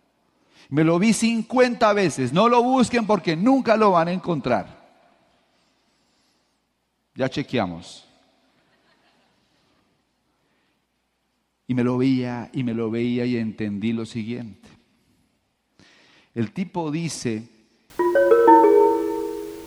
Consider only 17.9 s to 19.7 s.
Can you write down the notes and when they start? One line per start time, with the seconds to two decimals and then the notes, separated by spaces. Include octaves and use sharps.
17.99 F4
18.15 C#5
18.31 A#4
18.47 E4
18.64 G#4